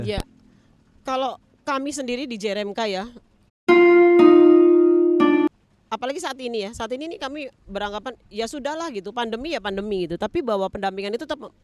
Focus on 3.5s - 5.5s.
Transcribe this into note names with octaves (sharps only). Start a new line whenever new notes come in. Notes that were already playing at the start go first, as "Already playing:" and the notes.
F4
D#4
D4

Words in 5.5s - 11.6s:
Apalagi saat ini ya. Saat ini nih kami beranggapan ya sudahlah gitu. Pandemi ya pandemi gitu. Tapi bahwa pendampingan itu tetap